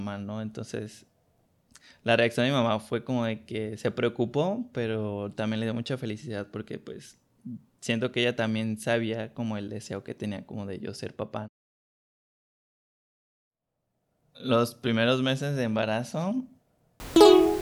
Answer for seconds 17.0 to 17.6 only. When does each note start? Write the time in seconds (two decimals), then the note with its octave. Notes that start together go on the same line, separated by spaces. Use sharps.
17.16 E4
17.21 G#4
17.25 F#4